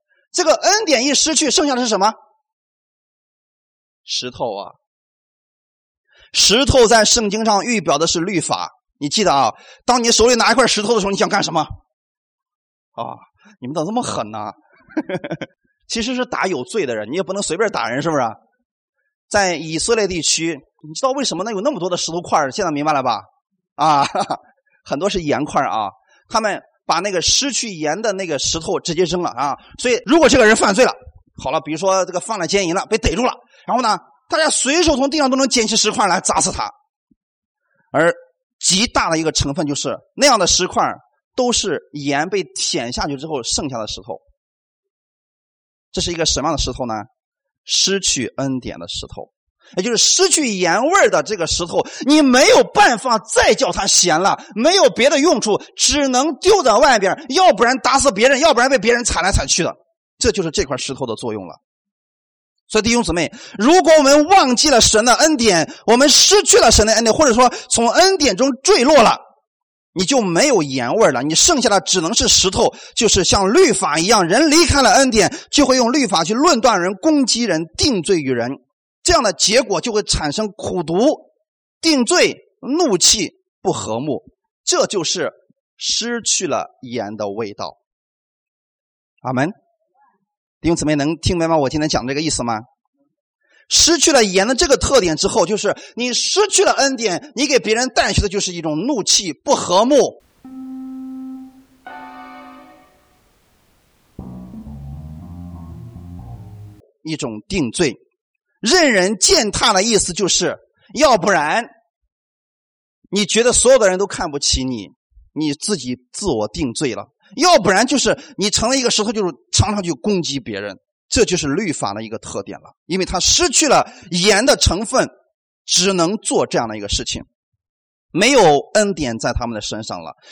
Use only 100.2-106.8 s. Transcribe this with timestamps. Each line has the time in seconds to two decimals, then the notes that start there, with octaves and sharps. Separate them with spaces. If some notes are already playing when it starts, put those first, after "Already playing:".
100.45 C4
101.87 C4 D#4 F#4 D5 F#5 A5
104.18 B1
104.53 A3
104.66 C#2
104.92 D#2
105.21 F2
105.53 E2
105.70 A#2
105.95 F2
106.18 A#1
106.34 G#2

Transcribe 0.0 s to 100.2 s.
这个恩典一失去，剩下的是什么？石头啊！石头在圣经上预表的是律法。你记得啊？当你手里拿一块石头的时候，你想干什么？啊！你们怎么这么狠呢？呵呵呵其实是打有罪的人，你也不能随便打人，是不是？在以色列地区，你知道为什么呢有那么多的石头块现在明白了吧？啊，很多是盐块啊。他们把那个失去盐的那个石头直接扔了啊。所以，如果这个人犯罪了，好了，比如说这个犯了奸淫了，被逮住了，然后呢，大家随手从地上都能捡起石块来砸死他。而极大的一个成分就是那样的石块都是盐被舔下去之后剩下的石头。这是一个什么样的石头呢？失去恩典的石头，也就是失去盐味的这个石头，你没有办法再叫它咸了，没有别的用处，只能丢在外边，要不然打死别人，要不然被别人踩来踩去的。这就是这块石头的作用了。所以弟兄姊妹，如果我们忘记了神的恩典，我们失去了神的恩典，或者说从恩典中坠落了。你就没有盐味了，你剩下的只能是石头，就是像律法一样，人离开了恩典，就会用律法去论断人、攻击人、定罪于人，这样的结果就会产生苦毒、定罪、怒气、不和睦，这就是失去了盐的味道。阿门，弟兄姊妹能听明白我今天讲这个意思吗？失去了盐的这个特点之后，就是你失去了恩典，你给别人带去的就是一种怒气、不和睦、